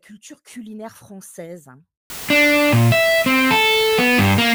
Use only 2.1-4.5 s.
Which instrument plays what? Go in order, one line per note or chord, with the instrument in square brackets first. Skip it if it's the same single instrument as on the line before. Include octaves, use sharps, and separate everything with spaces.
[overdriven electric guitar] D4
A#2
E5
C4
A4
B3
G2
A#3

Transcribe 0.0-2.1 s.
culture culinaire française.